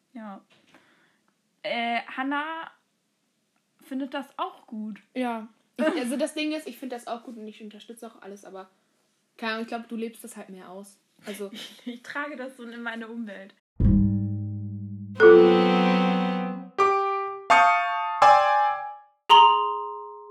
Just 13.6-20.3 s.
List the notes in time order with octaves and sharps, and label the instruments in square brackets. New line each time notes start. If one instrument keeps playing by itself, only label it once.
[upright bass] G#2 G3
[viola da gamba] F#3 B3 C4 [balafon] F4 A4
[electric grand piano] G4 D6
F5 A5 C#6 D#6 G6 C#7
D5 G5 G#5 C6 D6 E6
[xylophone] G#4 A#5 C6 F#7